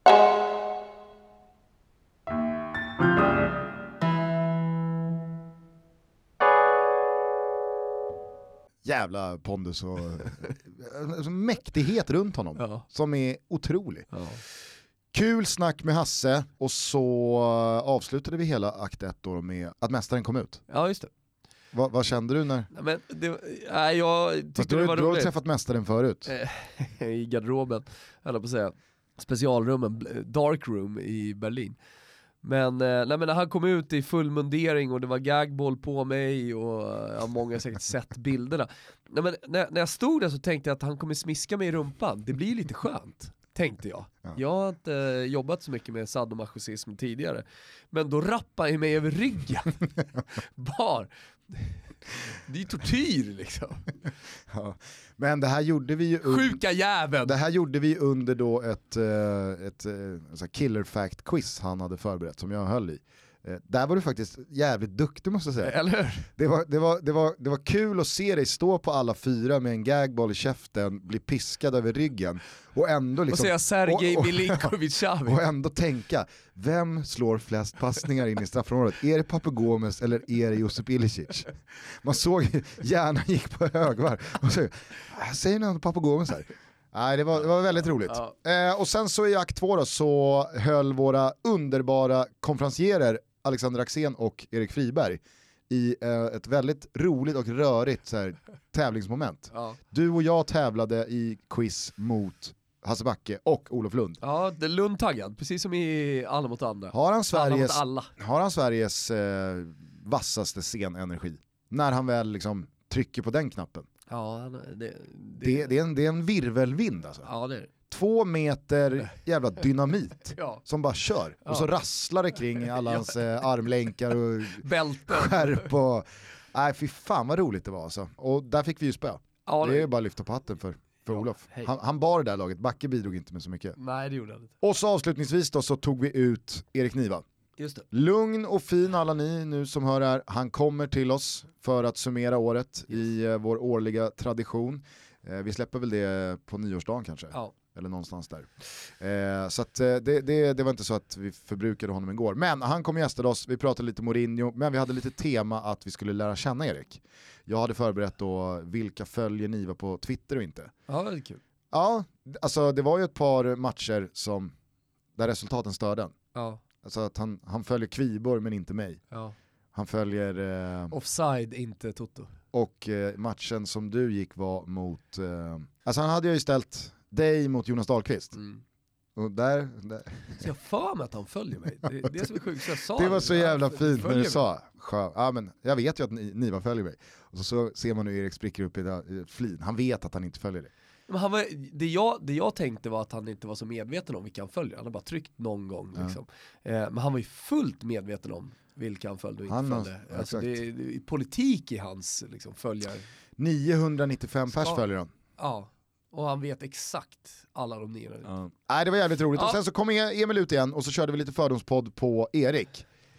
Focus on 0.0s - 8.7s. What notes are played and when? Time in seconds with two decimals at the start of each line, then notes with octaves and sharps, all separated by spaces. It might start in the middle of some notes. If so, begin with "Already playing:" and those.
0.06 G#3 E5 F#5
2.27 D#2 E5
2.75 A6
2.99 C3 F3 F6 G6
3.16 F#1 C2 C#3 D5 D#6
4.01 E3
6.40 G#4 B4 C#5 D5 F#5